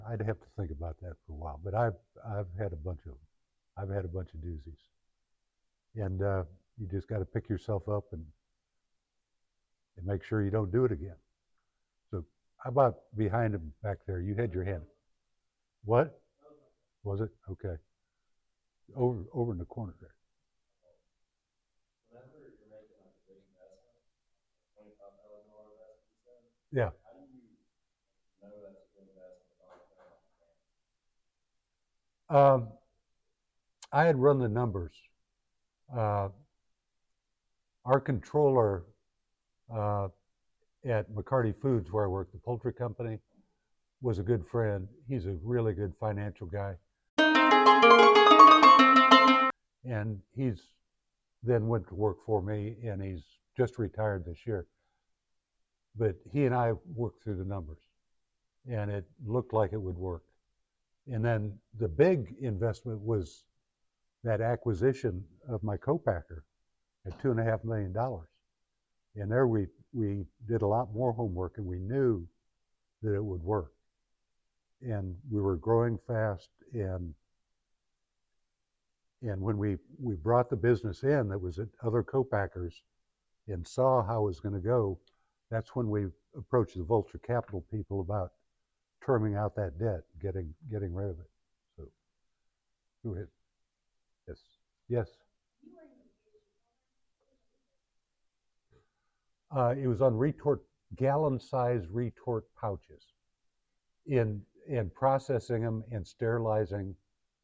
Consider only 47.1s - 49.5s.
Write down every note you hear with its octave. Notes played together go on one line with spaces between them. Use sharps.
D#4
C4
G#4
G#4 C6
A#3
C6
G#4 C#6
G#4 C#6
D#6
D#4
C#6
D#4 D#6
C4 C#6
C4
C4
C4 C6
C4